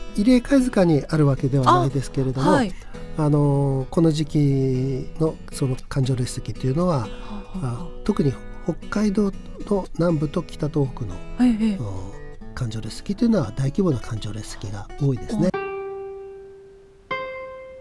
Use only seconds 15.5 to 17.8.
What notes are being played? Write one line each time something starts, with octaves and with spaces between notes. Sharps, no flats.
G4
C5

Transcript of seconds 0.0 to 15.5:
入江貝塚にあるわけではないですけれどもあ、はい、あのこの時期のその環状列石っていうのは、あ特に北海道の南部と北東北の、ええ、環状列石というのは大規模な環状列石が多いですね。